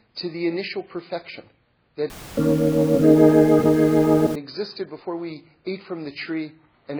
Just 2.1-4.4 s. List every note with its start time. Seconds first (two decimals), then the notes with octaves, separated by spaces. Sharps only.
2.37 D#3 A#3 C#4
2.99 D#3 A#3 D#4 G#4
3.63 D#3 A#3 D#4 G#4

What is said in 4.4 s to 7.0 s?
existed before we ate from the tree and